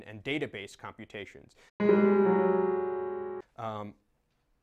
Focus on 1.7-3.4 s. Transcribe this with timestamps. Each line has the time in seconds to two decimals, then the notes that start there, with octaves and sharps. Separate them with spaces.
1.80 G#3
1.89 G3
1.97 G#3
2.25 F#3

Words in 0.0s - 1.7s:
and database computations.